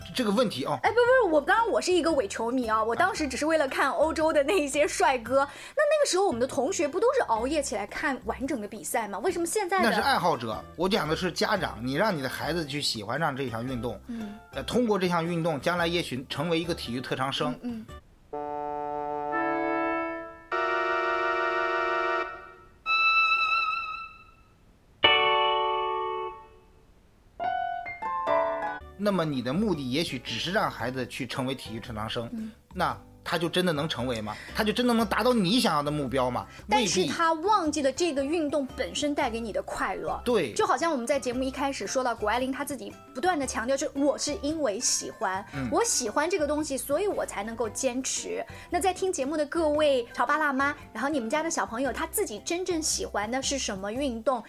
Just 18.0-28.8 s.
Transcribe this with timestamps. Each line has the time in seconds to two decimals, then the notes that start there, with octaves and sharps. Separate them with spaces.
18.33 D3
19.32 E4 A4
20.52 F4 F#4 A#4 D5 E5
22.87 E6
25.04 F#4 A4 D5
27.40 F5 F#5
27.86 C7
28.02 C5 A5
28.27 D3 E5 A#5 B5 D6
28.62 F#5 G#5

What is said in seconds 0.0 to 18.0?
这个问题哦，哎，不不是，我当然我是一个伪球迷啊，我当时只是为了看欧洲的那一些帅哥。那那个时候我们的同学不都是熬夜起来看完整的比赛吗？为什么现在那是？爱好者。我讲的是家长，你让你的孩子去喜欢上这项运动，嗯，呃，通过这项运动，将来也许成为一个体育特长生，嗯，